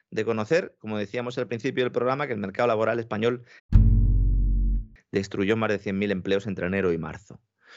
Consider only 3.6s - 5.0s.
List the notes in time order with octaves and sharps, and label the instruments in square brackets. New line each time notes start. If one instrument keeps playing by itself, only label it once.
[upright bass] F#1 A2